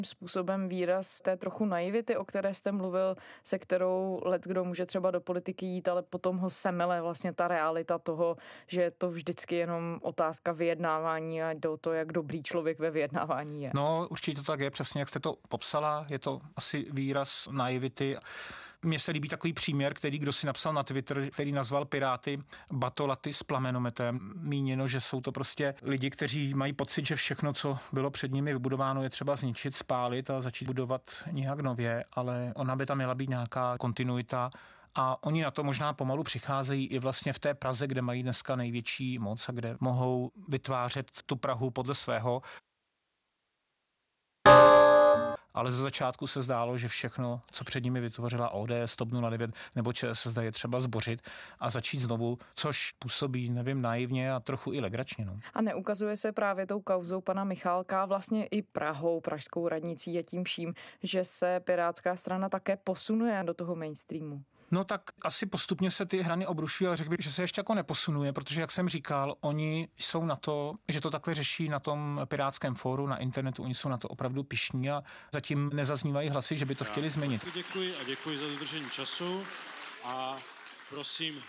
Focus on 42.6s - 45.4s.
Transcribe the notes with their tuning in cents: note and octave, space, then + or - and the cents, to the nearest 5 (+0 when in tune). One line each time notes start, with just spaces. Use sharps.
D4 +0 G#4 +0 C5 +0